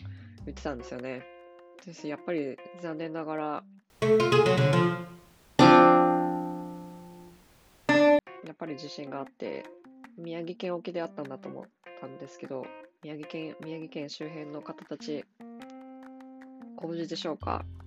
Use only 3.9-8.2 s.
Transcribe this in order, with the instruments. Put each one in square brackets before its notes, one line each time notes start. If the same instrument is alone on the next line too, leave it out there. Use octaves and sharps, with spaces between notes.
[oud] A3
F4
G#4
F#3
D3
F3
[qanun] F3 C4 D4
[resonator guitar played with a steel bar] D4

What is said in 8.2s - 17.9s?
やっぱり地震があって、宮城県沖であったんだと思ったんですけど、宮城県、宮城県周辺の方たち、ご無事でしょうか？